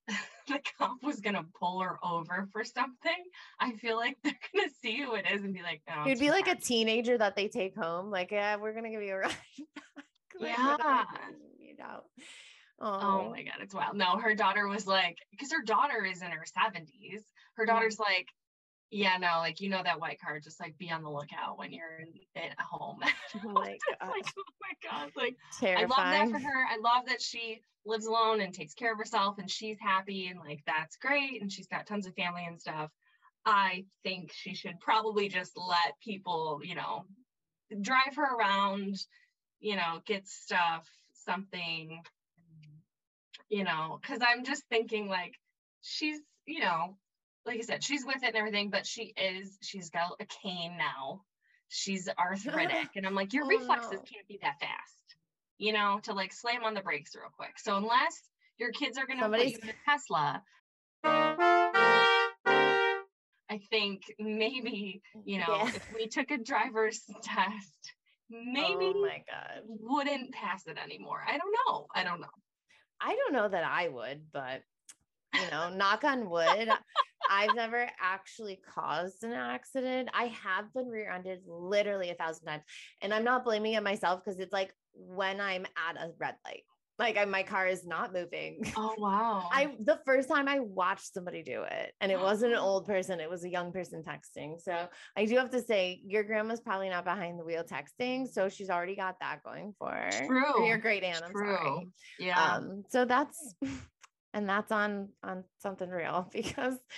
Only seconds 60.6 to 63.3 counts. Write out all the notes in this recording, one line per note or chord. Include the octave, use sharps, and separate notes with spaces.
D#3 A#3 D4 D#4
F4 A4
A#2 F3 A3 G4 A#4
D3 A3 C4 G4 A#4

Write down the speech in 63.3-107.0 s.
I think maybe, you know, yeah. if we took a driver's test, maybe oh my god wouldn't pass it anymore. I don't know. I don't know. I don't know that I would, but you know, knock on wood. I've never actually caused an accident. I have been rear-ended literally a thousand times. And I'm not blaming it myself because it's like when I'm at a red light. Like I, my car is not moving. Oh wow. I the first time I watched somebody do it and it wasn't an old person, it was a young person texting. So I do have to say your grandma's probably not behind the wheel texting. So she's already got that going for her. True. your great aunt. I'm True. sorry. Yeah. Um, so that's and that's on on something real because